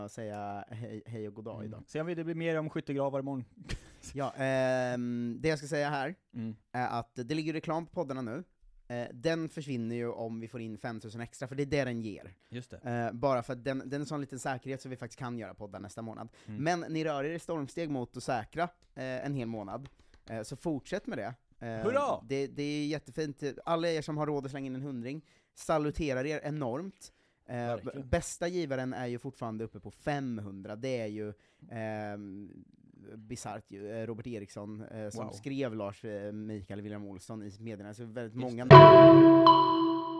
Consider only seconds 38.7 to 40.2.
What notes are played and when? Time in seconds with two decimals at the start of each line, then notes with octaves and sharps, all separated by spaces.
38.71 C#3 E4 F#4 B5
39.47 B5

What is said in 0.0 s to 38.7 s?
att säga hej, hej och goddag idag. Mm. Se om det blir mer om skyttegravar imorgon. Ja, ehm, det jag ska säga här Mm. är att det ligger reklam på poddarna nu. Eh, den försvinner ju om vi får in 5000 extra, för det är det den ger. Just det. Eh, bara för att den, den är en sån liten säkerhet så vi faktiskt kan göra poddar nästa månad. Mm. Men ni rör er i stormsteg mot att säkra eh, en hel månad, eh, så fortsätt med det. Eh, Hurra! Det, det är jättefint, alla er som har råd att slänga in en hundring, saluterar er enormt. Eh, bästa givaren är ju fortfarande uppe på 500, det är ju eh, bisarrt Robert Eriksson eh, som Wow. skrev Lars eh, Mikael William Olsson i meddelande, så väldigt Just många det.